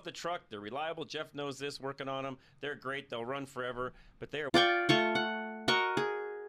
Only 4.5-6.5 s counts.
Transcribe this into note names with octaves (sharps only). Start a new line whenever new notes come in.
F4 D5 G5 C#6
A3 F4 C#6
F#5
F#4 A#4 D#5 C#6
G#4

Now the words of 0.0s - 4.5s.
the truck. They're reliable. Jeff knows this. Working on them, they're great. They'll run forever. But they are